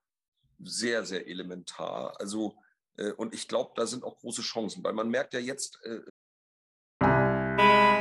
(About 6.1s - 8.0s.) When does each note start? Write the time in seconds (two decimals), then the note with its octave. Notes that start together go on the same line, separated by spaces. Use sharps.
7.01 C2 G#5
7.58 G#3 B5